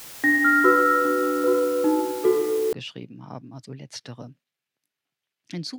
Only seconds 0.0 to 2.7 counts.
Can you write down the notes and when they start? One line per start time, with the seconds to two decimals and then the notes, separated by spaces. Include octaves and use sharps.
0.24 D4 A#6
0.44 F6
0.64 F#4 B4 E6
1.05 D4
1.44 F#4 B4
1.84 D#4
2.24 F#4 A4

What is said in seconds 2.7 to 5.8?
geschrieben haben, also letztere. Hinzu